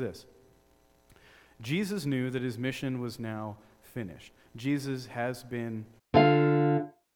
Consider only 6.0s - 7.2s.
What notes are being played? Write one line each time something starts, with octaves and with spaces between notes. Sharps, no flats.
D3 F4 F5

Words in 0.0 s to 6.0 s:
this Jesus knew that his mission was now finished. Jesus has been